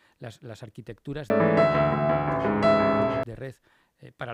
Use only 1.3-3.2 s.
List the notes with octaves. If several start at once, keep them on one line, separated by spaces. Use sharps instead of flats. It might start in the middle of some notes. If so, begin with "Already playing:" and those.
Already playing: G#2 A3 C#4 D5 E5
E3
D2 E5
D2
D2
D2
A1
G#2
A1 E5
A1
E1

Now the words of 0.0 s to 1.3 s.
las, arquitecturas